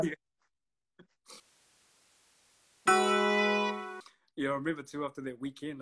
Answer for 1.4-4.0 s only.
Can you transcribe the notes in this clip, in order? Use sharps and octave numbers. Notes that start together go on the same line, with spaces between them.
G#3 F#4 B4 E6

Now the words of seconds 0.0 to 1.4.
Yeah.